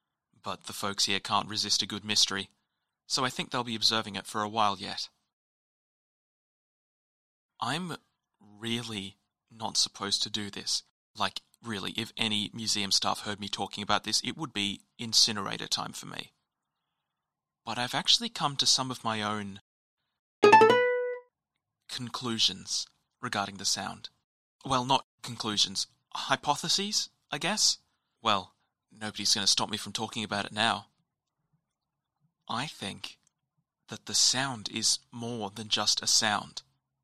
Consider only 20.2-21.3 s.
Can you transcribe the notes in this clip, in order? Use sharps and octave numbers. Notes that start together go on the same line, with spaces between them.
G#4
A5
A4
B4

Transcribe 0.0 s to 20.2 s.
but the folks here can't resist a good mystery, so I think they'll be observing it for a while yet. I'm really not supposed to do this. Like, really, if any museum staff heard me talking about this, it would be incinerator time for me. But I've actually come to some of my own